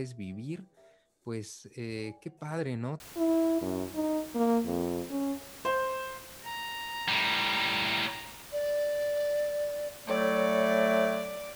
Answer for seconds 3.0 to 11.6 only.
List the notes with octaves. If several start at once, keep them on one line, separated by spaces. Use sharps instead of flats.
E4
F#2
D#4
A#3
F2
C#4
C5
A#5
A2 G3
D5
A2 F#3 A3 D5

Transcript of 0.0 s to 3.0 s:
es vivir. Pues eh, qué padre, ¿no?